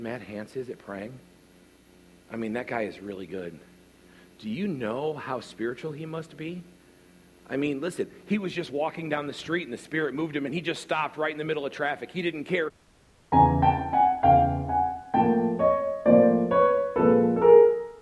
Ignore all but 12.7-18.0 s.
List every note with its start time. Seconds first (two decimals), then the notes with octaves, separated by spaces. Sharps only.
13.32 E2 C#3 E3 G#5 A#5
13.62 G5 A5
13.93 F#5 G#5
14.23 E2 C#3 E3 F5 G5
14.68 F#5 G#5
15.14 A2 F3 A#3 G5 A5
15.59 C#5 D#5
16.06 A2 F3 A#3 C5 D5
16.51 B4 C#5
16.96 A#2 F3 G#3 A4 B4
17.36 A4
17.42 G#4 A#4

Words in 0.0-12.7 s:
Matt Hance is at praying? I mean, that guy is really good. Do you know how spiritual he must be? I mean, listen, he was just walking down the street and the Spirit moved him and he just stopped right in the middle of traffic. He didn't care